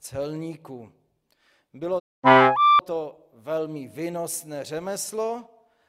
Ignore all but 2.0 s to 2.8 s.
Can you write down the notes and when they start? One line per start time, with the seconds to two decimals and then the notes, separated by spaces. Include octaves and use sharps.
2.25 C3 B5
2.41 G#5
2.56 D6